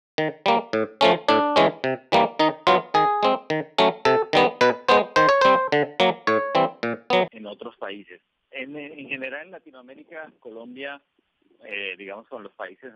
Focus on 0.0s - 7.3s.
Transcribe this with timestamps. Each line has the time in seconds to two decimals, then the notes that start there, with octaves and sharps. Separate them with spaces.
0.18 D#3
0.46 G3 A#3
0.73 A2
1.01 F3 A3 C#4
1.28 A2 D4
1.56 E3 G#3 C#4
1.84 C3
2.12 E3 G3 A#3
2.39 D#3 D#4
2.67 F#3 B3 F4
2.94 D#3 G#4
3.23 G#3 C4
3.50 D#3
3.78 F#3 A3 C#4
4.05 C3 A4
4.33 D#3 G3 B3
4.61 B2 B4
4.88 G#3 B3 C5
5.16 D#3 C5
5.29 C#5
5.41 G3 C4 C5
5.72 D3
6.00 F#3 A#3
6.27 A2 C#5
6.55 E3 G3 C4
6.83 A#2
7.10 F#3 B3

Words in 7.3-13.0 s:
en otros países. En, general en Latinoamérica, Colombia, eh, digamos, con los países